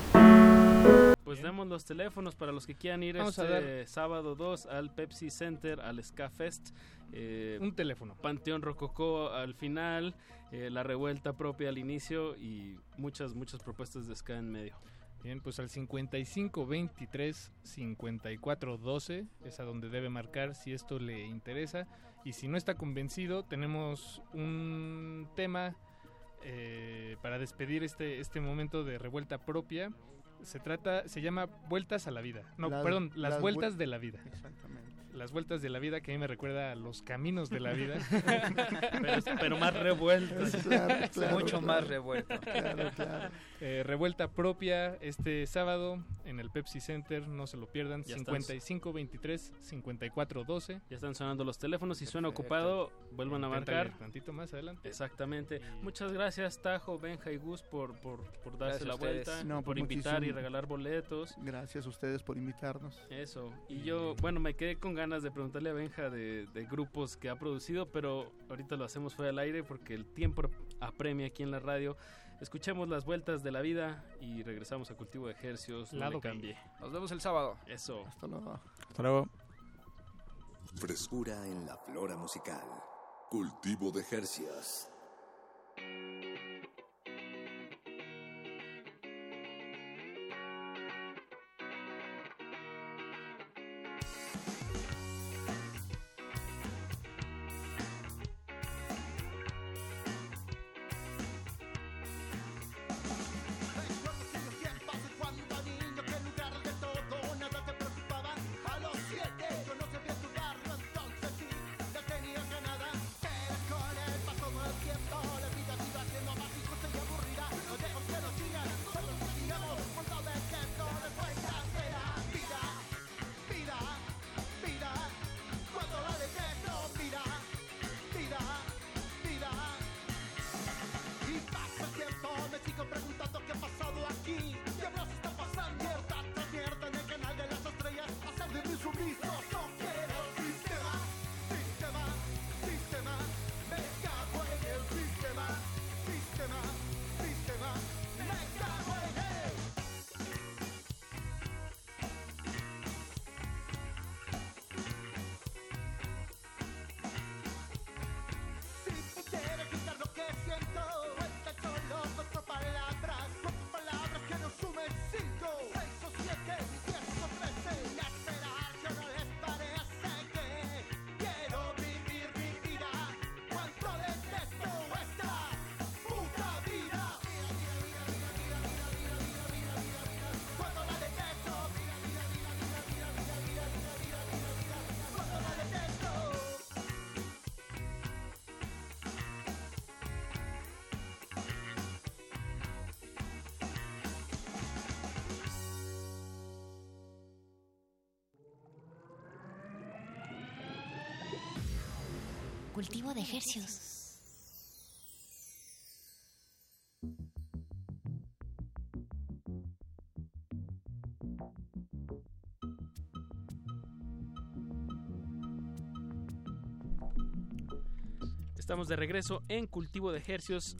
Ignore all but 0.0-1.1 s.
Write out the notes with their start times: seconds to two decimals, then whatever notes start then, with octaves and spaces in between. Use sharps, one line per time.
0.14 F#3 A3
0.85 G#3 B3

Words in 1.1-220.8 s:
Pues Bien. demos los teléfonos para los que quieran ir Vamos este sábado 2 al Pepsi Center, al Ska Fest. eh, Un teléfono. Panteón Rococó al final, eh, la revuelta propia al inicio y muchas, muchas propuestas de Ska en medio. Bien, pues al 55 23 54 12 es a donde debe marcar si esto le interesa. Y si no está convencido, tenemos un tema eh, para despedir este, este momento de revuelta propia. Se trata, se llama Vueltas a la Vida. No, Las- perdón, Las, las Vueltas vuel- de la Vida. Exactamente. Las Vueltas de la Vida que a mí me recuerda a los caminos de la vida. pero, pero más revueltas. Claro, claro, Mucho claro. más revuelto. Claro, claro. Eh, revuelta propia este sábado en el Pepsi Center, no se lo pierdan. Ya están. 55 23 54 12. Ya están sonando los teléfonos. Si suena ocupado, vuelvan a marcar. Tantito más adelante. Exactamente. Muchas gracias, Tajo, Benja y Gus, por, por, por darse Gracias la vuelta, No, por pues invitar y regalar boletos. Gracias a ustedes por invitarnos. Eso. Y yo, bueno, me quedé con ganas de preguntarle a Benja de, de grupos que ha producido, pero ahorita lo hacemos fuera del aire porque el tiempo apremia aquí en la radio. Escuchemos las vueltas de la vida y regresamos a Cultivo de Ejercios. Lado cambie. Nos vemos el sábado. Eso. Hasta luego. Hasta luego. Frescura en la flora musical. Cultivo de Hercias. Estamos de regreso en Cultivo de Ejercios.